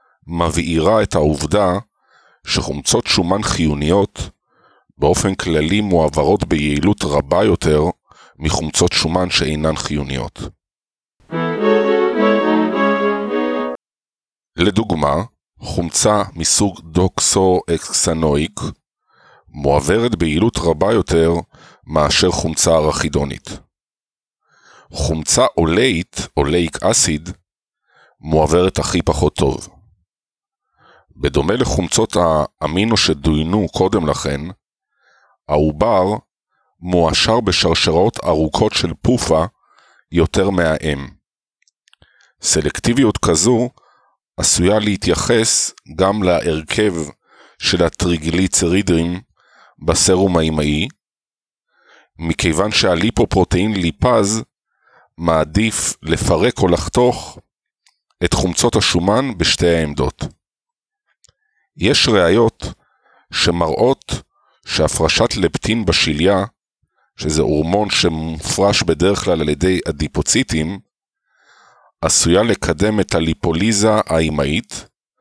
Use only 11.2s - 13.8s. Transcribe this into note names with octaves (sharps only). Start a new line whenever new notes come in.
E3 B3 E4 A4
G#3 D#4 F#4 A4 C#5
C#4 F#4 A4
G#3 B3 E4 A4 C#5
F#3 A3 D#4 A4
G#3 C#4 E4 G#4 C#5
G#3 C#4 G#4
B3 D#4 G#4 C#5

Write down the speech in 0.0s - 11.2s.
מבעירה את העובדה שחומצות שומן חיוניות באופן כללי מועברות ביעילות רבה יותר מחומצות שומן שאינן חיוניות.